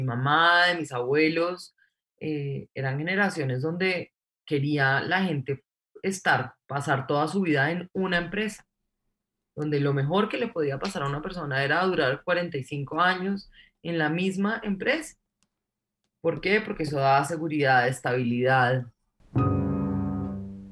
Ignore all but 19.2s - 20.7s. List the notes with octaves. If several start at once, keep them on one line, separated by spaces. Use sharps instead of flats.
D2 G2 C#3 D#6